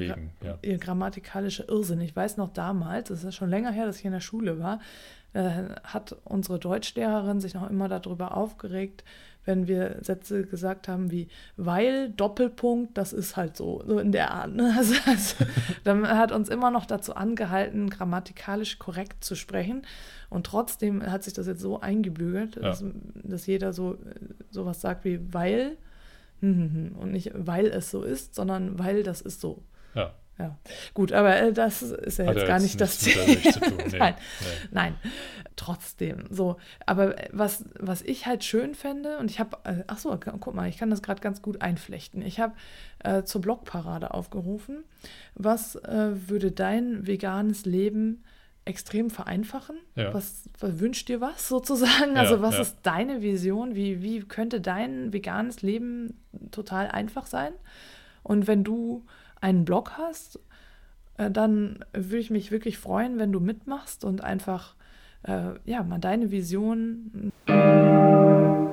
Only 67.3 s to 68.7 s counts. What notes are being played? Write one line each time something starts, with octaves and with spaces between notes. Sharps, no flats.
D#3 G3 G#3 D5 F5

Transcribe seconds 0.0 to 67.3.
wegen, ja. äh, grammatikalischer Irrsinn. Ich weiß noch damals, das ist schon länger her, dass ich in der Schule war, äh, hat unsere Deutschlehrerin sich noch immer darüber aufgeregt, wenn wir Sätze gesagt haben wie weil Doppelpunkt, das ist halt so, so in der Art. Ne? Also, also, dann hat uns immer noch dazu angehalten, grammatikalisch korrekt zu sprechen. Und trotzdem hat sich das jetzt so eingebügelt, Ja. dass, dass jeder so sowas sagt wie weil. und nicht weil es so ist, sondern weil das ist so. ja. Ja, gut, aber äh, das ist ja Hat jetzt gar jetzt nicht das Ziel. Nee, Nein, nee. nein, trotzdem. So, aber was, was ich halt schön fände, und ich habe, äh, ach so, gu- guck mal, ich kann das gerade ganz gut einflechten. Ich habe äh, zur Blogparade aufgerufen. Was äh, würde dein veganes Leben extrem vereinfachen? Ja. Was, was wünscht dir was sozusagen? Also, Ja, was ja. ist deine Vision? Wie, wie könnte dein veganes Leben total einfach sein? Und wenn du einen Blog hast, äh, dann würde ich mich wirklich freuen, wenn du mitmachst und einfach äh, ja, mal deine Vision